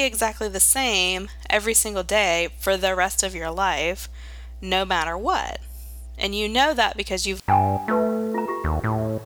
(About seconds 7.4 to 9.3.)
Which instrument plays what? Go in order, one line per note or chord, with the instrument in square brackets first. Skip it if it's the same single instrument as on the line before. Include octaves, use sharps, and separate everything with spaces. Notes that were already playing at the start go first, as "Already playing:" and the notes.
[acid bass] G2 [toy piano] G5 G#5 A#5
[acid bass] A3 [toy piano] F4 B4
[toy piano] F4 A#5
F4 G4
[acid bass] D#2
A2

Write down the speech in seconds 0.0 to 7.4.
exactly the same every single day for the rest of your life, no matter what. And you know that because you've